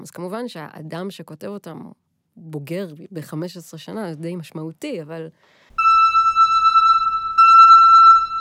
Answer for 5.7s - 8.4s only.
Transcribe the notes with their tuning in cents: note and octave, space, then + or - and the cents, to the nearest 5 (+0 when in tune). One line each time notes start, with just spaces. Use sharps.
E6 +10
E6 +25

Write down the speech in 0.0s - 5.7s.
אז כמובן שהאדם שכותב אותם בוגר ב-15 שנה, זה די משמעותי, אבל